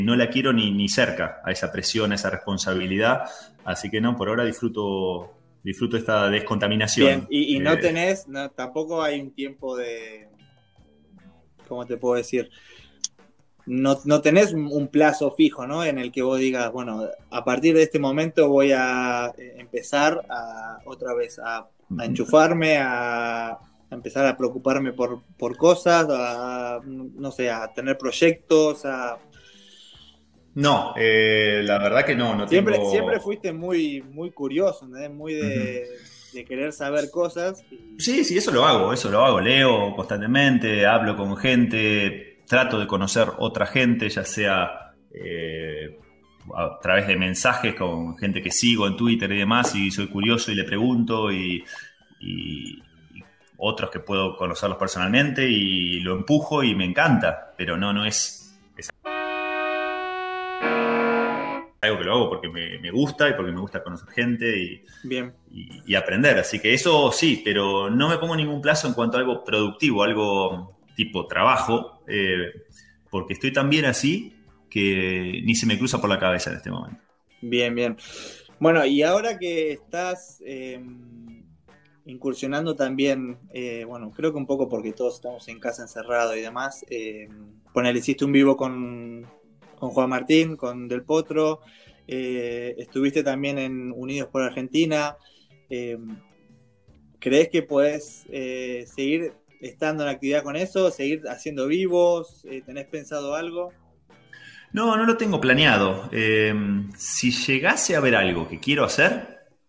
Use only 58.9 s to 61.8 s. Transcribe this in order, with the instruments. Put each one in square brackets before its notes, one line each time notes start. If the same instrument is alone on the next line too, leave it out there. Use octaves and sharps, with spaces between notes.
[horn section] D#4 D#5 [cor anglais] F#4
[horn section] A#2 D#3 [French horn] A#3 [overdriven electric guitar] C#4 E4